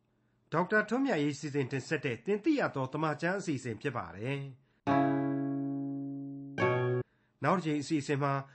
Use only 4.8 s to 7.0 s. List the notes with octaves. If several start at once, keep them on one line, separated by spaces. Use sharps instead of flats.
C#3 C#4 E4
B2 C#5 G5